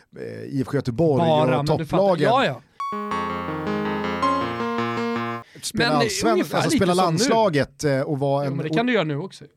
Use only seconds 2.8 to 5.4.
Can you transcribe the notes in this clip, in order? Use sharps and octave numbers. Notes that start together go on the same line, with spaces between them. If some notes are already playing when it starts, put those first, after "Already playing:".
Already playing: C#6
G#3
F2 C#6
F2
D#3
G#3
F2
F2
C#4 C6
A#2
A#3
A#2
A#3
A#2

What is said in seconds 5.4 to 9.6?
spela, Men alltså, spela som nu. landslaget eh, och vara Jo, en... men det kan du göra nu också.